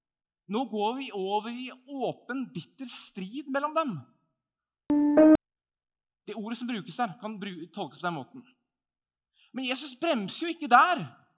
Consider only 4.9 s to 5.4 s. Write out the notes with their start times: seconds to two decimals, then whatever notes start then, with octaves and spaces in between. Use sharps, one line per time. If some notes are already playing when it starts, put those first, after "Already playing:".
Already playing: D4
5.17 D#4 D#5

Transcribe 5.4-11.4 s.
Det ordet som brukes der, kan tolkes på den måten. Men Jesus bremser jo ikke der.